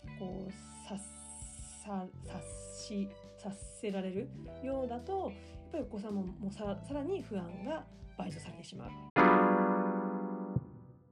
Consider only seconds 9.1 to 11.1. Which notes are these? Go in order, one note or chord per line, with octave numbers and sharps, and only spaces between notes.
F#3 G3 B3 D4 F4 G#4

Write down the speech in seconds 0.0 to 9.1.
こう察しさせられるようだとやっぱりお子さんももささらに不安が倍増されてしまう